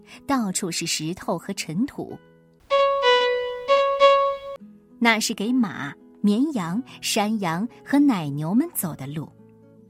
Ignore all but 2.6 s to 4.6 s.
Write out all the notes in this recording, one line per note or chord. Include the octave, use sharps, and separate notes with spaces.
C#5
B4
C#5
C#5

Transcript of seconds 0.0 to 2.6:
到处是石头和尘土。